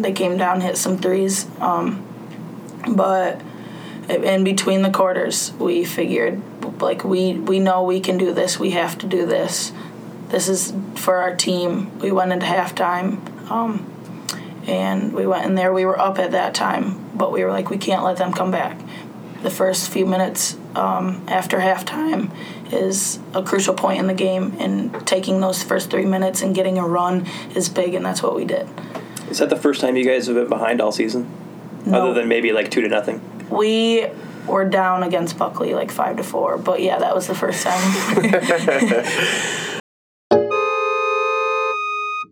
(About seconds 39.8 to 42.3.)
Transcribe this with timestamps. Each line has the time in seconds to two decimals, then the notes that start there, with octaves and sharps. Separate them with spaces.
40.31 A#2 G#4 G#5
40.51 A4 C5 D#6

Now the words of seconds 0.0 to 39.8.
They came down, hit some threes. Um, but in between the quarters, we figured like we we know we can do this. We have to do this. This is for our team. We went into halftime. Um, and we went in there. We were up at that time, but we were like, we can't let them come back. The first few minutes um, after halftime is a crucial point in the game, and taking those first three minutes and getting a run is big, and that's what we did. Is that the first time you guys have been behind all season? No. Other than maybe like two to nothing. We were down against Buckley like five to four, but yeah, that was the first time.